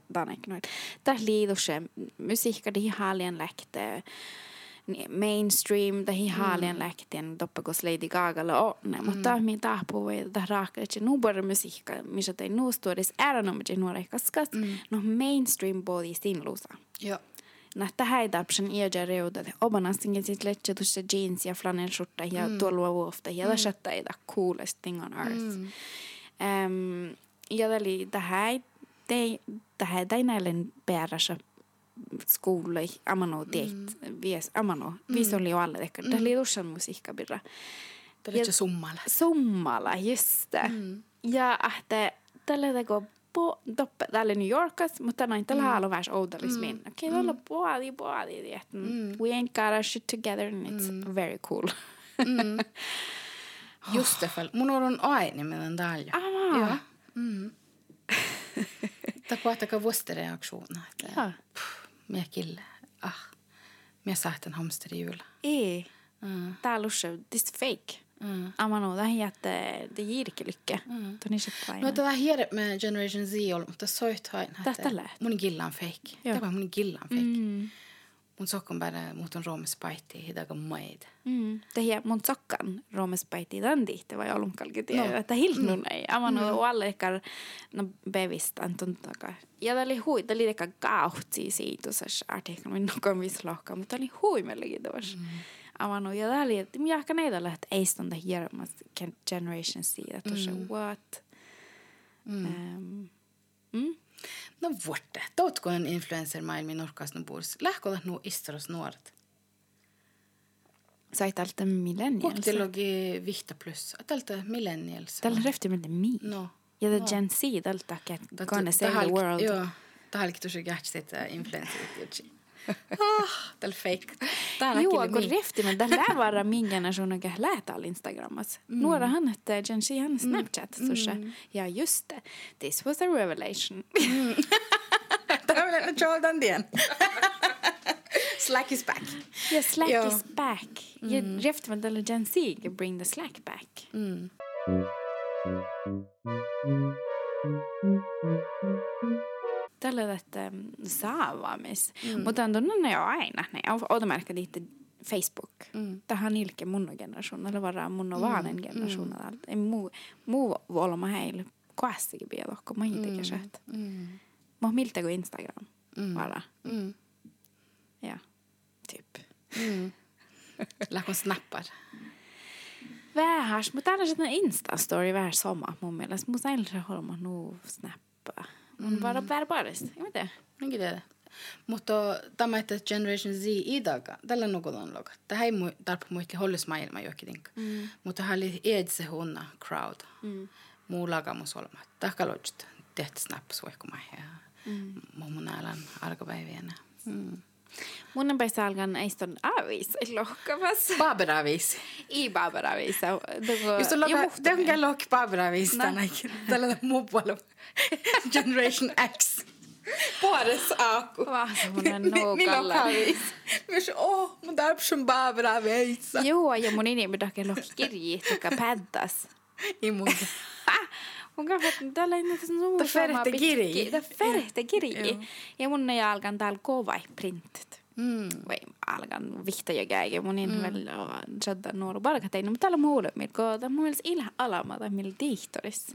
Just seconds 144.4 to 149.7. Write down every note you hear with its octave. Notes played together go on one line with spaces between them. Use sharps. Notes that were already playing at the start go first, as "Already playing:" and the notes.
Already playing: C#5 E5
B4 D5
F#2
B4 D5
E5
C#5 E5
F#2
G2
A#2 B4 D5
C#3 B4 D5
A#4 C#5
D3
G3
E3 B4 D5
G3
A#3 B4 D5
F#4 A#4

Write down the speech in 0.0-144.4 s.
tännekin noin. Tässä liitu se musiikka, det hi haalien läkte, mainstream, det hi haalien läktien, toppakos Lady Gagalle onne, mutta min tahpu voi tähän raakka, että nu bara musiikka, missä tei nu stuodis ääränomiksi nuori kaskas, no mainstream body sinlusa. Jo. Nähtä häidapsen iäjä reudat. Obanastinkin sit letse tuossa jeans ja flanellskjorta ja mm. tuolua vuofta ja mm. sätta ei coolest thing on earth. Mm. Um, ja tähän tei tähän tei näille päärässä skoulai amano teit mm. vies amano mm. viis oli jo alle ehkä mm. täli tussan musiikka birra Det är lite summala. summalla just det. Mm. ja että tällä teko po toppe tälle New Yorkas, mutta näin tällä haluaa vähän oudolis minä. Okei, tällä puoli puoli, että we ain't got our shit together and it's very cool. Just det, för mun on aini med den där. Ah. Ja. Mm. På kan vara reaktioner. Ja. Minä kille. Ah. Minä saat en hamster i jul. Ei. Mm. Tää lusse, this fake. Mm. Amano, det här että det ger inte lycka. Mm. Tuon iset No paino. tätä hier med Generation Z on, mutta soit hain. Tästä lähtee. Mun gillan fake. Joo. Tämä mun gillan fake. Mm. Mun sokon bara mut on Roomes paiti hidaga maid. Mm. Tehiä mun sokkan roomespaiti tämän tihti vai olumkalki tiedä, no. että hilnun mm. ei. Avan mm. alle ehkä no bevistä antun takaa. Ja tämä oli hui, tämä oli ehkä kauhti siitä se artikkelin, minun nokon vislohka, mutta oli hui melkein tuossa. Mm. Avan ja tämä oli, että minä ehkä näitä lähtä ei stonda hiermasta generation siitä, tuossa mm. what? Mm. Um, mm? No vuotte. Tootko on influencer maailmin nurkkas no puolus? Lähkö nu istoros nuoret? Sä tältä millennials. Koktilogi vihta plus. Tältä millennials. Tällä refti meiltä mi. No. Ja the no. Gen Z tältä, että gonna save the world. Joo. Tähän tosi kähtsit influencerit ah, tällä fake. Täällä Joo, kun rifti, men tällä vara min generation on lähtää Instagramassa. Mm. Nuora han että Z han Snapchat. Mm. Ja just det. This was a revelation. Mm. Tämä on nyt Jordan Dien. Slack is back. Yeah, Slack Joo. is back. Ja mm. men tällä Z bring the Slack back. Mm.